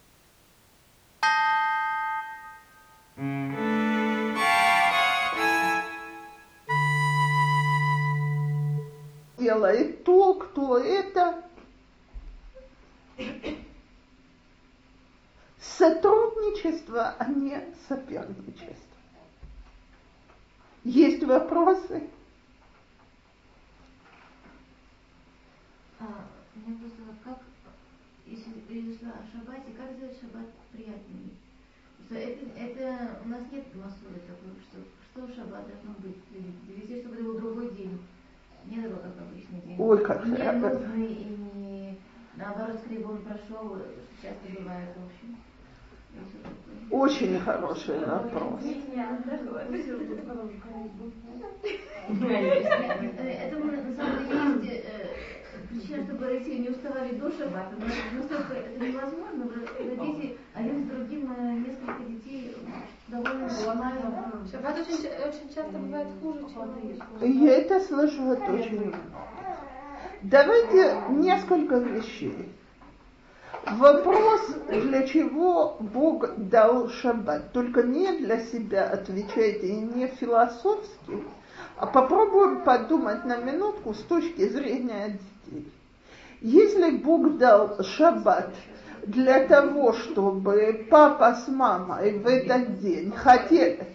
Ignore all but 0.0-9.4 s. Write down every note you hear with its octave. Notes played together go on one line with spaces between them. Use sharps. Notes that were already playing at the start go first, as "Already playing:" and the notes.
A5 D#6 G6 A#6 C7 G7
C#3
A3 D4 A4 B4
F5 G5 A5 B5 C#6 D6
C#5 F5 F#5 C6 C#6 D#6
E4 A4 G#5 E6
D3 B5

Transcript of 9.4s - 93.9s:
делает то, кто это. Сотрудничество, а не соперничество. Есть вопросы? А, меня просто как, если, если шаббате, как сделать шаббат приятнее? Это, это у нас нет массовой такой, что что в шаббат должно быть? Везде, чтобы это был другой день. Не было как обычный день. Ой, как не нудный и не наоборот, скорее он прошел, часто бывает, в общем. Очень хороший вопрос. Это на самом деле есть причина, чтобы родители не уставали до шаббата, но настолько это невозможно, дети один с другим, несколько детей довольно ломают. Шаббат очень, очень часто бывает хуже, чем Я это слышу от очень. Давайте несколько вещей. Вопрос, для чего Бог дал шаббат, только не для себя отвечайте и не философски, а попробуем подумать на минутку с точки зрения детей. Если Бог дал шаббат для того, чтобы папа с мамой в этот день хотели,